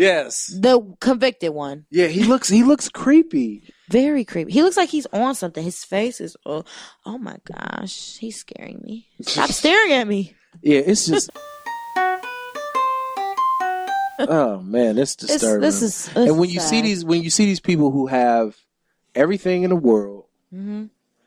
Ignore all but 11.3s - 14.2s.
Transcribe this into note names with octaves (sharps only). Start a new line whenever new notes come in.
D5
A#5
F#4
B4
D5
C5
G4
C6
F#4
G5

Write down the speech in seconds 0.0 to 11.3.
Yes. The convicted one. Yeah. He looks. He looks creepy. Very creepy. He looks like he's on something. His face is oh, oh my gosh, he's scaring me. Stop staring at me. Yeah. It's just.